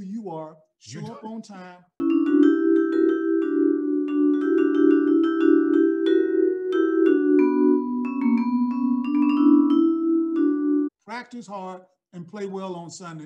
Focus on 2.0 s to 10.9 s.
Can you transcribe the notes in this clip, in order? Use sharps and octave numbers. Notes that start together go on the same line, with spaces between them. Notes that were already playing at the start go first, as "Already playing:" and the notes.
Already playing: C#4 E4
D4
D4 F#4
E4 G4
E4 G4
F#4 A#4
E4 G4
D4 F#4
D4 F#4
F#4
E4 G4
D4 F#4
E4 G4
D4 F#4
E4
E4 G4
D4 F#4
E4 G4
F#4 A#4
E4 G4
D4 F#4
B3
C#4
A#3
B3
C#4
D4
B3
C#4
D4
E4
E4
D4 F#4